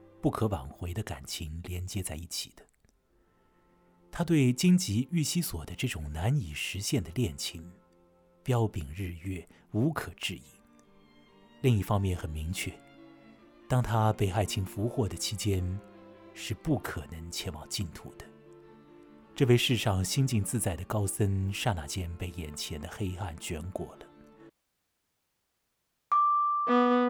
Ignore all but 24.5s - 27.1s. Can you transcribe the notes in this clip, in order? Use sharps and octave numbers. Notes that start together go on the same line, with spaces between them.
D6
B3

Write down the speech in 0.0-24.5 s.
不可挽回的感情连接在一起的。他对荆棘玉溪所的这种难以实现的恋情，标炳日月，无可置疑。另一方面很明确，当他被爱情俘获的期间，是不可能前往净土的。这位世上心境自在的高僧，刹那间被眼前的黑暗卷裹了。